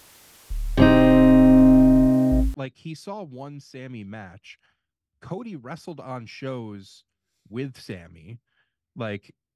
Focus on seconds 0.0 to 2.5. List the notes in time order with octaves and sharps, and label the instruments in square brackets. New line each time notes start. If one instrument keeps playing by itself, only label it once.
[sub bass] D1
[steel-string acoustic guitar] C3 C4 D#4
[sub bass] G#1